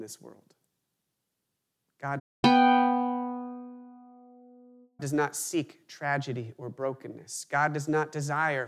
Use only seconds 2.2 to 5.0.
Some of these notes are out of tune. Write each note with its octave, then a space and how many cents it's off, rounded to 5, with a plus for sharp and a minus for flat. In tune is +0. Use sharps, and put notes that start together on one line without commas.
B3 +0 G5 +0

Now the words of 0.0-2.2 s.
this world. God